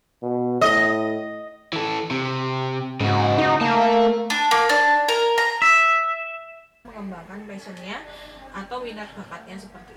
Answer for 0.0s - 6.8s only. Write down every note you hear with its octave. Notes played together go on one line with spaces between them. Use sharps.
B2
A2 D#5
E3 A4
C3
G#2 C#3 F#4
D#4
A3 A#3 A5
D4
A#3
D4
A#4
A#5
E5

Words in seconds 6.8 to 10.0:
mengembangkan passionnya atau minat bakatnya seperti